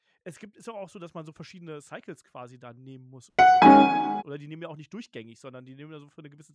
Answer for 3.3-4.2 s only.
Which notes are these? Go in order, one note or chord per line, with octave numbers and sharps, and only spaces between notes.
F#5
D#3 G#3 C#4 G#5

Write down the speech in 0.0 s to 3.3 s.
Es gibt ist auch so, dass man so verschiedene Cycles quasi dann nehmen muss.